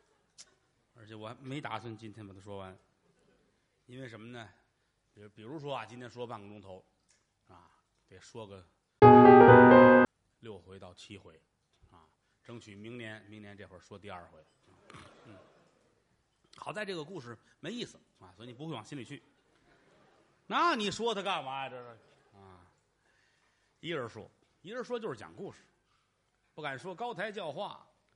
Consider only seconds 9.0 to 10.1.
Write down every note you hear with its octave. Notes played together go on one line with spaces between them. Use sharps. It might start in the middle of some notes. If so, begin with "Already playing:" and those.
B2 G#4
G4
A#4
B2 B4
C5